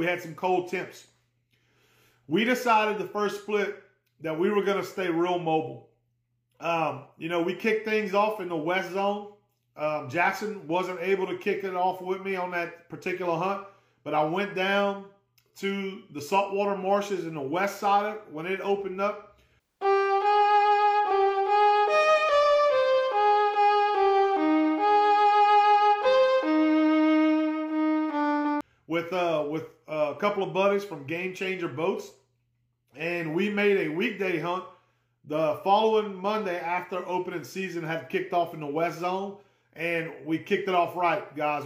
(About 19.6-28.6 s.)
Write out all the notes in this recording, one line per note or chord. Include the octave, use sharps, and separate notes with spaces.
G4
G#4
G4
G#4
D#5
D5
C5
G#4
G#4
G4
D#4
G#4
C5
D#4
D#4
D4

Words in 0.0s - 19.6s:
We had some cold temps. We decided the first split that we were going to stay real mobile. Um, you know, we kicked things off in the west zone. Um, Jackson wasn't able to kick it off with me on that particular hunt, but I went down to the saltwater marshes in the west side of when it opened up